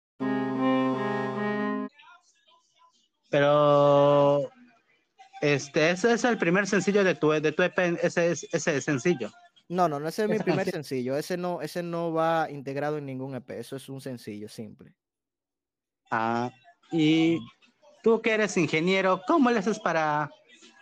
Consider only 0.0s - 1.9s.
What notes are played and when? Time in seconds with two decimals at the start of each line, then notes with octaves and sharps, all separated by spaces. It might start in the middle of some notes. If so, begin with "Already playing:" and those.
0.20 C3 G#3
0.59 C4
0.97 G#3
1.36 G#3